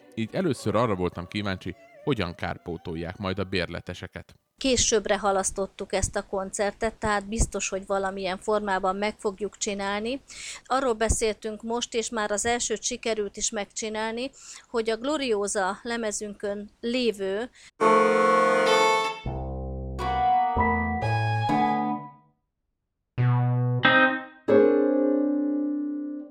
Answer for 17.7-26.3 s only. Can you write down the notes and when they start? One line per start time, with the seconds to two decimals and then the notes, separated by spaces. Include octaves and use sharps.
17.81 D#3 F3 A3 B3
18.66 A4
19.26 C2
19.99 A#3 B3 F#4
20.56 E2 A3 A#4 B5 B6
21.02 A2 C#5 G#5
21.49 D3 A3 B3 D4
23.18 B2
23.85 C4 D#4
24.48 C4 D4 G#4 A#4 C5 C#5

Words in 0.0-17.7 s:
így először arra voltam kíváncsi, hogyan kárpótolják majd a bérleteseket. Későbbre halasztottuk ezt a koncertet, tehát biztos, hogy valamilyen formában meg fogjuk csinálni. Arról beszéltünk most, és már az elsőt sikerült is megcsinálni, hogy a Gloriosa lemezünkön lévő